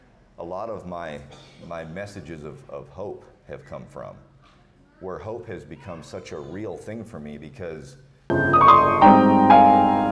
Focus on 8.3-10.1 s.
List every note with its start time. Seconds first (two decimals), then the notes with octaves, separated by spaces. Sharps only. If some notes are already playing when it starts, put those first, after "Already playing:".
Already playing: G1 F2 C#3 G6
8.53 D#6
8.61 C#6
8.68 C6 D#6
9.01 G#2 G3 C4 G5 A#5
9.50 F5 G#5